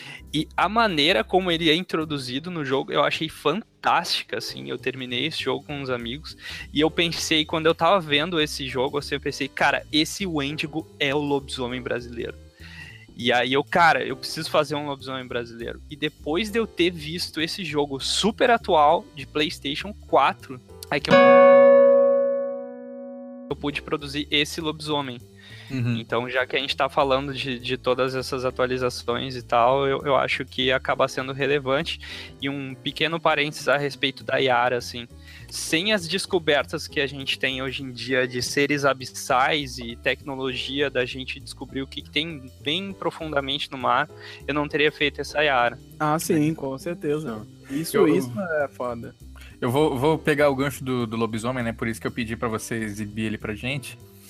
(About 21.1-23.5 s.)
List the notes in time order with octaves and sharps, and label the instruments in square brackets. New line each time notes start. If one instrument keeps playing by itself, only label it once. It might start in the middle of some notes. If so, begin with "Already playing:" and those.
[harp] B3 C#5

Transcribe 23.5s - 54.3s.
eu pude produzir esse lobisomem. Uhum. Então, já que a gente está falando de, de todas essas atualizações e tal, eu, eu acho que acaba sendo relevante. E um pequeno parênteses a respeito da Yara, assim. Sem as descobertas que a gente tem hoje em dia de seres abissais e tecnologia da gente descobrir o que, tem bem profundamente no mar, eu não teria feito essa Yara. Ah, sim, com certeza. Isso, eu, isso é foda. Eu vou, vou pegar o gancho do, do lobisomem, né? Por isso que eu pedi para você exibir ele pra gente.